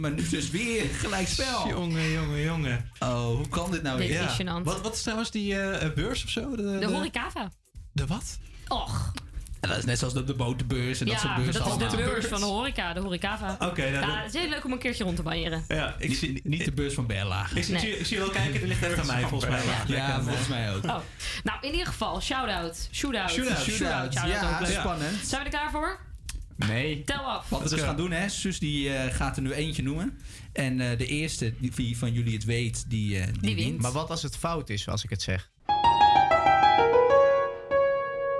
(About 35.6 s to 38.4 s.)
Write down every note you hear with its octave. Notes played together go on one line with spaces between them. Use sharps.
G#5
A#5
G#5
G5
E5
G5
G#5
A#4
B4
C#5
C#5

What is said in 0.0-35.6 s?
Maar nu dus weer gelijkspel. Jongen, jongen, jongen. Oh, hoe kan dit nou weer? gênant. Wat, wat is trouwens die eh, eh, beurs of zo? De, De horecava. De wat? Och. En dat is net zoals de, de boterbeurs en dat soort Ja, beurzen dat is de beurs van de horeca, de horecava. Oké, nou, ja, dat- het is heel leuk om een keertje rond te banjeren. Ja, ik zie, Niet de beurs van Bella. ik, zie, Nee. ik zie wel kijken, die ligt echt aan mij volgens mij. Ja, volgens mij ook. Oh. Nou, in ieder geval, shout-out. Shootout. Shootout. Shootout. Ja, spannend. Zijn we er klaar voor? Nee. Tel af. Wat we dus gaan doen, hè? Sus die eh, gaat er nu eentje noemen. En eh, de eerste die, wie van jullie het weet, die, eh, die, wint. wint. Maar wat als het fout is, als ik het zeg?